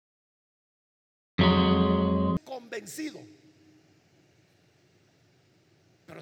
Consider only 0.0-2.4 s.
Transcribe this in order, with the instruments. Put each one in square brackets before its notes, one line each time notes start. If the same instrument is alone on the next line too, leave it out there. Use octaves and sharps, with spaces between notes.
[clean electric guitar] F2 F#3 G#3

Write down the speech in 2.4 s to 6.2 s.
convencido. Pero